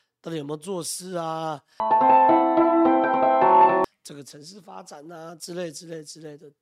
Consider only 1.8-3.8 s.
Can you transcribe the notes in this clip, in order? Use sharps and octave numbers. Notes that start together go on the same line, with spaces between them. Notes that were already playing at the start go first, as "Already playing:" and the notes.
Already playing: A3 B5
A5
C4
A5
E4 F#5
E4
C4 G5
G5
C4
E5
F#3 A5
A5
F#3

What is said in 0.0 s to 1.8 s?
到底有没有做事啊，